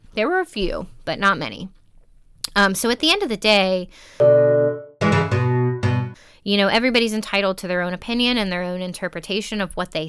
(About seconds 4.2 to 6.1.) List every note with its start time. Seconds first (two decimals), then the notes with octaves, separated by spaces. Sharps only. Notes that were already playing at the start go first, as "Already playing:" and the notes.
Already playing: B2 D3
5.01 E3 G#3
5.12 C#3 E3
5.31 B2
5.83 B2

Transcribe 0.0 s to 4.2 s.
There were a few, but not many. Um, so at the end of the day,